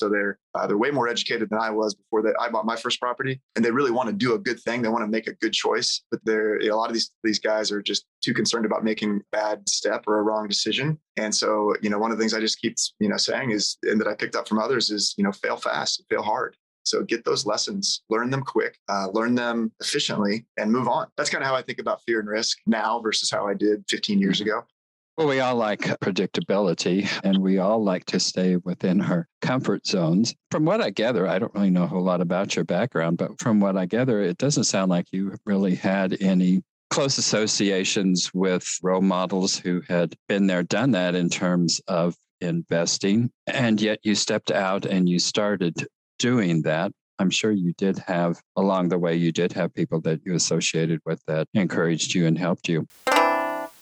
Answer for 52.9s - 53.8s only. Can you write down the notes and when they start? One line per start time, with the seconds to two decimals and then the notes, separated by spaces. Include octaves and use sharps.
53.07 C4
53.12 D4
53.16 E3